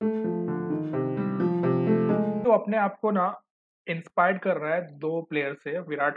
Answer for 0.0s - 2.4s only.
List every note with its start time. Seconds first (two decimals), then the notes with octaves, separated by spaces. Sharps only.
0.01 A3
0.24 F3
0.48 D3
0.70 D#3
0.93 C3
1.17 G3
1.40 F3
1.63 C3
1.87 A3
2.09 G#3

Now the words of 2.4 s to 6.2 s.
वो अपने आप को ना इंस्पायर्ड कर रहा है दो प्लेयर से, विराट